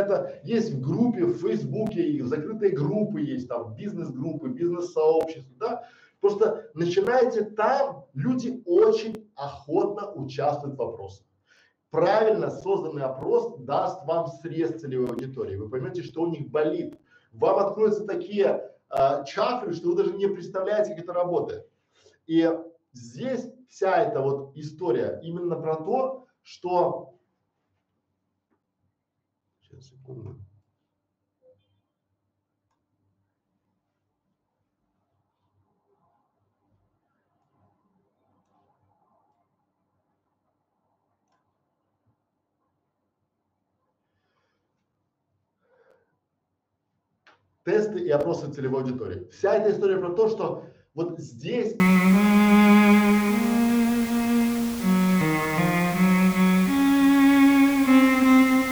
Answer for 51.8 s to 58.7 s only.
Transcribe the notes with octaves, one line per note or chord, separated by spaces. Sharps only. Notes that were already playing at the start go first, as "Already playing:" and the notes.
Already playing: F#3
G#3
A#3
A#3
F#3
D#3
F3
F#3
F#3
C#4
C4
C4